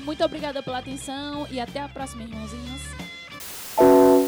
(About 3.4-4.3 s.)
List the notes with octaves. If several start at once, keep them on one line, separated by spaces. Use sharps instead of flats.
C#4 F#4 B4 E5 A5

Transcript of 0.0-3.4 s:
Muito obrigada pela atenção e até a próxima, irmãozinhos.